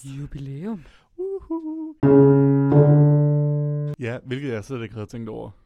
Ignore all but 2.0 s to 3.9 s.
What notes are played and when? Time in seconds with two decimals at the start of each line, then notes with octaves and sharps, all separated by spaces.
2.03 C#3
2.72 D3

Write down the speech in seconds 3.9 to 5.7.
Ja, hvilket jeg slet ikke havde tænkt over.